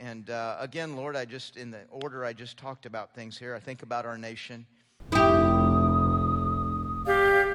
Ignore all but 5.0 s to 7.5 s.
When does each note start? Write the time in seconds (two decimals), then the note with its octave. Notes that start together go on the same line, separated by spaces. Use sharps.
5.12 F1 E4 G4 D#6
7.05 G4 D5 F5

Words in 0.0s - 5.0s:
And uh, again, Lord, I just, in the order I just talked about things here, I think about our nation.